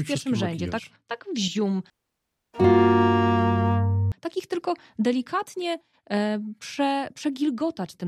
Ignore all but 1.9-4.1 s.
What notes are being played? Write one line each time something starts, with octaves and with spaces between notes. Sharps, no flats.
G2 A#3 F4 F#4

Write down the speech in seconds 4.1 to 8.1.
takich tylko delikatnie E, prze, przegilgotać tym